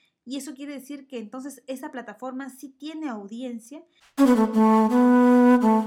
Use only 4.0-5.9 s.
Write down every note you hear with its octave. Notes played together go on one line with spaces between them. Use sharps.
C#4
B3
A3
A3
B3
A3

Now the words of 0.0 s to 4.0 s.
y eso quiere decir que entonces esa plataforma sí tiene audiencia